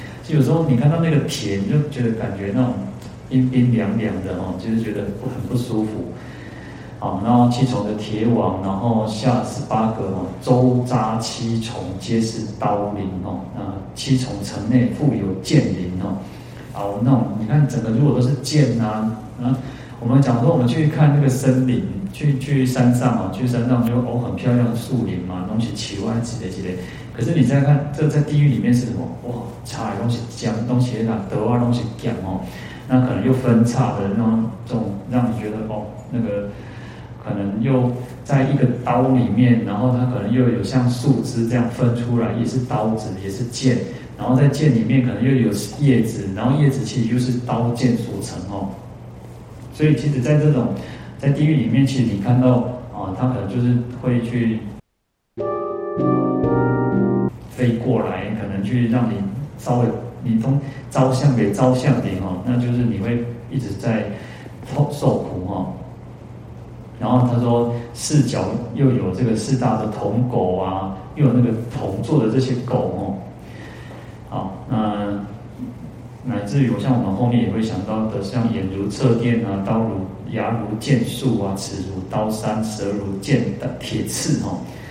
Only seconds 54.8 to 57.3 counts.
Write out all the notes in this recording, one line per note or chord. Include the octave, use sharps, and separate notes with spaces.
F4 G4 G#4 D5
C3 F#3 C4 D#4 F#4 D5
B2 D4 G4 A#4
G3 F4 G4